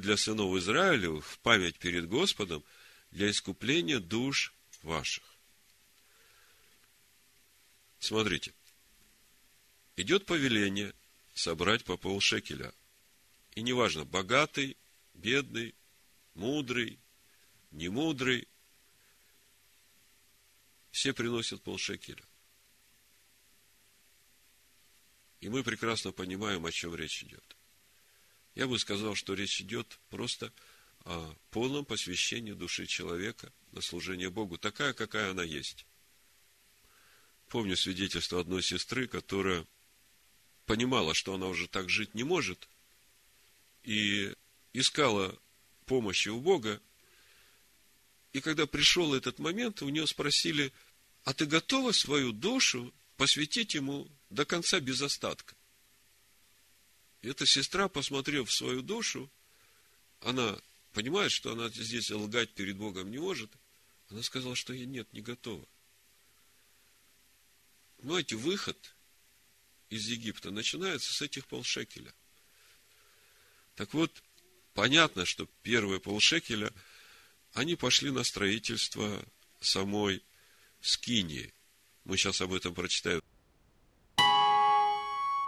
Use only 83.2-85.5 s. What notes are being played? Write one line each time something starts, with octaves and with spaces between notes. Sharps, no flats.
G#4 B5 C#6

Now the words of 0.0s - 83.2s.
для сынов Израилевых в память перед Господом для искупления душ ваших. Смотрите. Идет повеление собрать по полшекеля. И неважно, богатый, бедный, мудрый, немудрый, все приносят полшекеля. И мы прекрасно понимаем, о чем речь идет. Я бы сказал, что речь идет просто о полном посвящении души человека на служение Богу, такая, какая она есть. Помню свидетельство одной сестры, которая понимала, что она уже так жить не может, и искала помощи у Бога. И когда пришел этот момент, у нее спросили, а ты готова свою душу посвятить ему до конца без остатка? И эта сестра, посмотрев в свою душу, она понимает, что она здесь лгать перед Богом не может. Она сказала, что я нет, не готова. Понимаете, выход из Египта начинается с этих полшекеля. Так вот, понятно, что первые полшекеля, они пошли на строительство самой Скинии. Мы сейчас об этом прочитаем